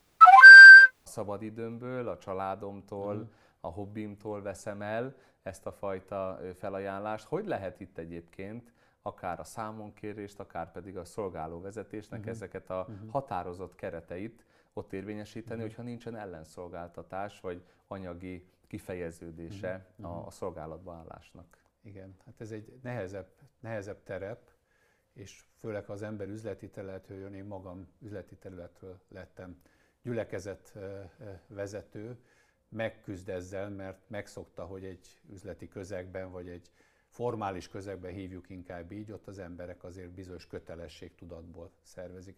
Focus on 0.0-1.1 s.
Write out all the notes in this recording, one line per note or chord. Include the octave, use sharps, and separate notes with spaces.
E6
F#5
G5
C6
G6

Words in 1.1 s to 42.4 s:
szabadidőmből, a családomtól, uh-huh. a hobbimtól veszem el ezt a fajta felajánlást. Hogy lehet itt egyébként akár a számonkérést, akár pedig a szolgáló vezetésnek uh-huh. ezeket a uh-huh. határozott kereteit ott érvényesíteni, uh-huh. hogyha nincsen ellenszolgáltatás vagy anyagi kifejeződése uh-huh. a, a szolgálatba állásnak. Igen, hát ez egy nehezebb, nehezebb terep, és főleg ha az ember üzleti területről jön, én magam üzleti területről lettem gyülekezet vezető, megküzd ezzel, mert megszokta, hogy egy üzleti közegben, vagy egy formális közegben hívjuk inkább így, ott az emberek azért bizonyos kötelességtudatból szervezik